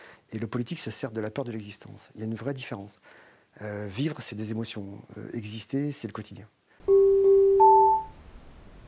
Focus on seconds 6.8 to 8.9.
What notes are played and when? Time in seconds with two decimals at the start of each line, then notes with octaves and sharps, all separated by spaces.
6.88 G4
7.24 G4
7.60 A5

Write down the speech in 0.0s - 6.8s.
et le politique se sert de la peur de l'existence. Il y a une vraie différence. Euh, vivre, c'est des émotions. Euh, exister, c'est le quotidien.